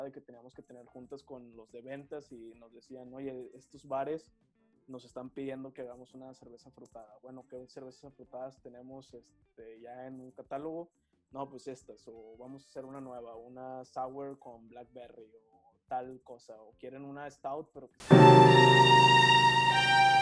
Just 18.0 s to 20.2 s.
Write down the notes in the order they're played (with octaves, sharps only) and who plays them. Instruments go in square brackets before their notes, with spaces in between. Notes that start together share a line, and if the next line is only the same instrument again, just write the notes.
[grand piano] C3 D#3 F#3 A#3 [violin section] A5
[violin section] A#5
G5